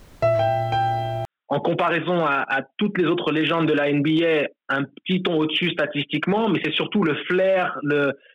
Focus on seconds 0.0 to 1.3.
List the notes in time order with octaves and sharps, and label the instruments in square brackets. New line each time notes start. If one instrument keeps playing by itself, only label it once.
[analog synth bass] A#2 [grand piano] E5
[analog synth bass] A2 [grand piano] G5
[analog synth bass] A#2
[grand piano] G5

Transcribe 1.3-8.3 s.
en comparaison à, à, toutes les autres légendes de la NBA un petit ton au-dessus statistiquement, mais c'est surtout le flair, le